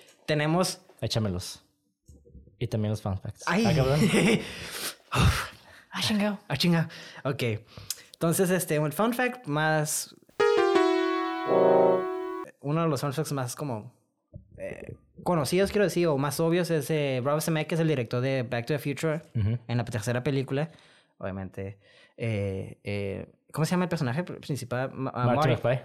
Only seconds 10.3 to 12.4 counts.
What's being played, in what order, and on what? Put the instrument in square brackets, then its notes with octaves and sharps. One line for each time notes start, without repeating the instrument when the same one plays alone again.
[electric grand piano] G#4 A#4
F4 G4
E4 F#4
[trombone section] C3 D#3 F#3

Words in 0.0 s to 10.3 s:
tenemos... Échamelos. Y también los fun facts. ¡Ay! Ah, cabrón. ah, chingado. Ah, chingado. Ok. Entonces, este, el fun fact más...